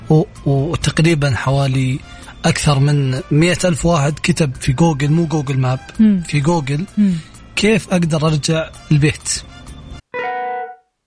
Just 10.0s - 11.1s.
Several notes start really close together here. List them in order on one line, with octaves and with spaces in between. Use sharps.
B4 A#4 F#5